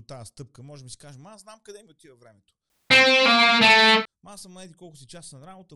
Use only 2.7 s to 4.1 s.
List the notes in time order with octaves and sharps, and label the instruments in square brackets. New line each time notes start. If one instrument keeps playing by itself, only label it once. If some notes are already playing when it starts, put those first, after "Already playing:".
[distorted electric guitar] C4
A#3
A3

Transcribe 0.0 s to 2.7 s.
от тази стъпка, можем да си кажем, аз знам къде ми отива времето.